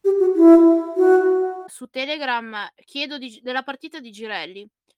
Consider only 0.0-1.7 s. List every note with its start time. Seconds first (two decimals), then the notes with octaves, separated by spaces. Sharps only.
0.05 G4
0.19 F#4
0.35 E4
0.97 F#4